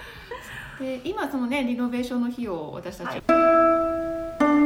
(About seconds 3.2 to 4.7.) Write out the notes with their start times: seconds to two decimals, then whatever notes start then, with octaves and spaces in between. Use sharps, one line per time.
3.29 E4
4.40 D4